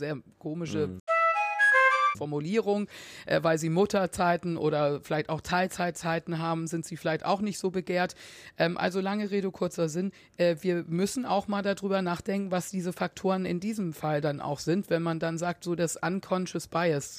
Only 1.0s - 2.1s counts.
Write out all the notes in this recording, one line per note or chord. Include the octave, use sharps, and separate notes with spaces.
E5
G#5
G#6
C5
D6